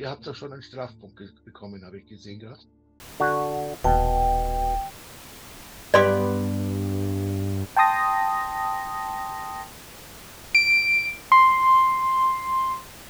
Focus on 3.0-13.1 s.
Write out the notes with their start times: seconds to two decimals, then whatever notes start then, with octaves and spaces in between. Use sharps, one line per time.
3.20 D3 F#4
3.84 D#1 B2 G5 A5
5.94 G2 B3 G4 D5 C6 D6
7.76 G5 A5 C6 D#6 A#6
10.55 D7
11.32 C6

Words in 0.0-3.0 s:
ihr habt doch schon einen Strafpunkt bekommen, habe ich gesehen gehabt.